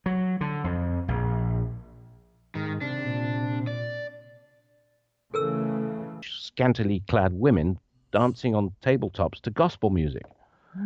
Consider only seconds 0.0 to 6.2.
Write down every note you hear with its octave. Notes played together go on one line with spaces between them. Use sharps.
F#3
D3
F2
A#1
G#2 D#3
C3 D4
A#2
D5
C#3 E3 A3 A4 A#4 E6